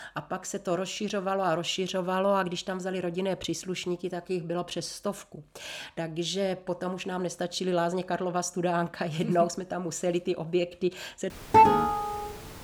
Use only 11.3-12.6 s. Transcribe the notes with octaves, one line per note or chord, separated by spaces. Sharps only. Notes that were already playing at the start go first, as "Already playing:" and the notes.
A4
D#2 G#4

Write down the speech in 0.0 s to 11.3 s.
a pak se to rozšiřovalo a rozšiřovalo a když tam vzali rodinné příslušníky, tak jich bylo přes stovku. Takže potom už nám nestačily lázně Karlova studánka, jednou jsme tam museli ty objekty se